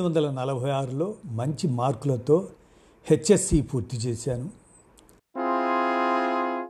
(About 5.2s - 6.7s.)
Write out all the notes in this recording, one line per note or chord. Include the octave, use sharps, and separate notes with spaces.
C4 E4 F4 G#4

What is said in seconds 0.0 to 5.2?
వందల నలభై ఆరులో మంచి మార్కులతో హెచ్ఎస్సి పూర్తి చేశాను.